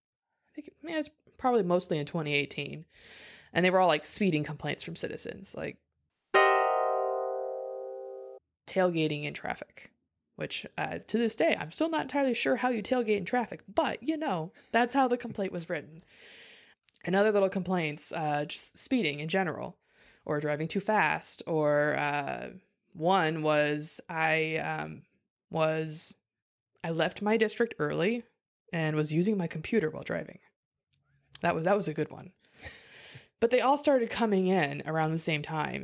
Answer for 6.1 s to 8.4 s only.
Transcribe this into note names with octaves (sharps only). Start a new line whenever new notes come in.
G4 A#4 C5 D#5 E5 F#5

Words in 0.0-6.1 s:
I think yeah, it's probably mostly in 2018. And they were all like speeding complaints from citizens, like